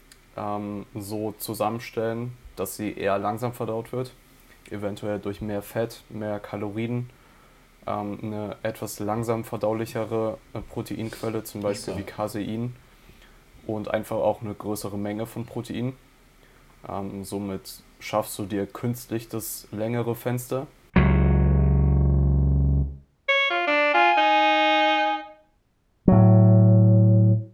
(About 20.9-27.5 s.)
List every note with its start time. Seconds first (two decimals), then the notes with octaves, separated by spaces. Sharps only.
20.96 C#2 F#3
23.29 C#5
23.50 F4
23.67 D4
23.94 F4 G#5
24.17 D#4
26.08 A2 F#3